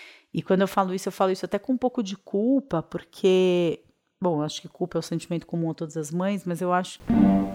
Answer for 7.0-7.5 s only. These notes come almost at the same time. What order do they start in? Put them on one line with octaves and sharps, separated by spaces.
A#3 D4 G3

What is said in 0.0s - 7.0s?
E quando eu falo isso, eu falo isso até com um pouco de culpa, porque, bom, acho que culpa é o sentimento comum a todas as mães, mas eu acho